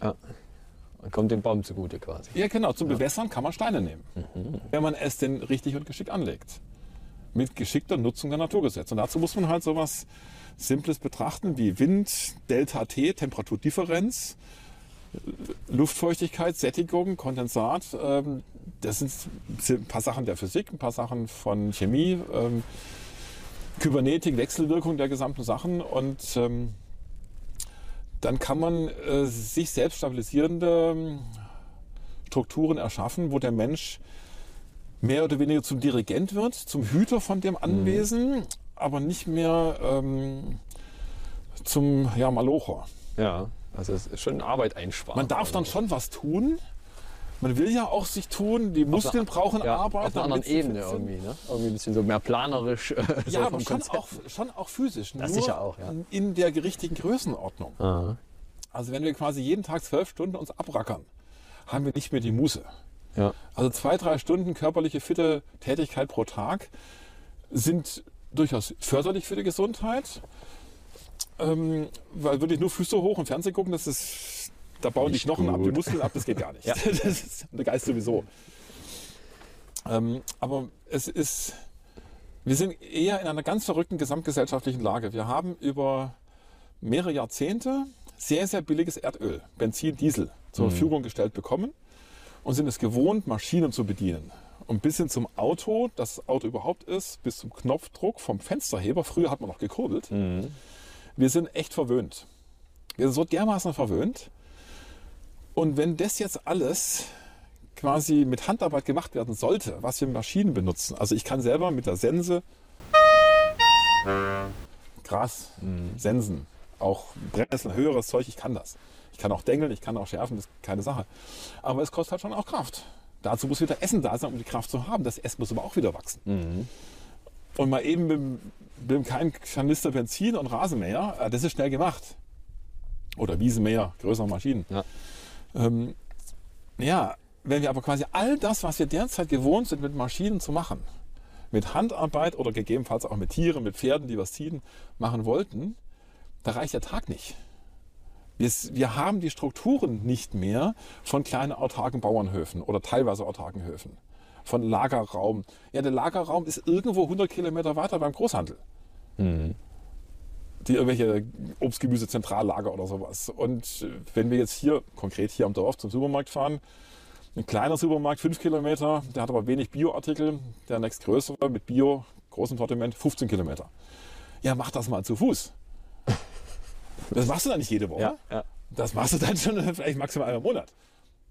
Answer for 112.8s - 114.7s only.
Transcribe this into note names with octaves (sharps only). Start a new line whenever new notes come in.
D#5
A#5
G2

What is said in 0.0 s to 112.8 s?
Ja. Kommt dem Baum zugute quasi. Ja, genau. Zum Bewässern kann man Steine nehmen, wenn man es denn richtig und geschickt anlegt. Mit geschickter Nutzung der Naturgesetze. Und dazu muss man halt sowas Simples betrachten wie Wind, Delta T, Temperaturdifferenz, Luftfeuchtigkeit, Sättigung, Kondensat. Ähm, das sind ein paar Sachen der Physik, ein paar Sachen von Chemie, ähm, Kybernetik, Wechselwirkung der gesamten Sachen und ähm, dann kann man äh, sich selbst stabilisierende ähm, Strukturen erschaffen, wo der Mensch mehr oder weniger zum Dirigent wird, zum Hüter von dem Anwesen, aber nicht mehr ähm, zum ja, Malocher. Ja, also es ist schon Arbeit einsparen. Man darf dann schon was tun. Man will ja auch sich tun. Die Muskeln brauchen ja, Arbeit. Auf einer anderen Ebene irgendwie, ne? Irgendwie ein bisschen so mehr planerisch. äh, so Ja, aber schon Konzept. auch, schon auch physisch. Das nur sicher auch, ja. In der richtigen Größenordnung. Aha. Also wenn wir quasi jeden Tag zwölf Stunden uns abrackern, haben wir nicht mehr die Muße. Ja. Also zwei, drei Stunden körperliche fitte Tätigkeit pro Tag sind durchaus förderlich für die Gesundheit. Ähm, weil würde ich nur Füße hoch und Fernsehen gucken, das ist, da bauen die Nicht Knochen ab, die gut. Muskeln ab, das geht gar nicht. Ja. Das ist, der Geist sowieso. Ähm, aber es ist, wir sind eher in einer ganz verrückten gesamtgesellschaftlichen Lage. Wir haben über mehrere Jahrzehnte sehr, sehr billiges Erdöl, Benzin, Diesel zur Verfügung gestellt bekommen und sind es gewohnt, Maschinen zu bedienen. Und bis hin zum Auto, das Auto überhaupt ist, bis zum Knopfdruck vom Fensterheber, früher hat man noch gekurbelt, wir sind echt verwöhnt. Wir sind so dermaßen verwöhnt. Und wenn das jetzt alles quasi mit Handarbeit gemacht werden sollte, was wir mit Maschinen benutzen, also ich kann selber mit der Sense